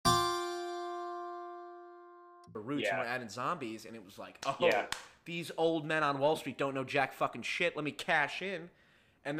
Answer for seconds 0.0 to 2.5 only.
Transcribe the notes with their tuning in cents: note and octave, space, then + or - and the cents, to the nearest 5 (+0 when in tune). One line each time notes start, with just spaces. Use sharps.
F4 +5 G5 +0 D6 +0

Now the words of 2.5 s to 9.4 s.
our roots and we're adding zombies and it was like, oh, Yeah. these old men on Wall Street don't know jack fucking shit. Let me cash in. And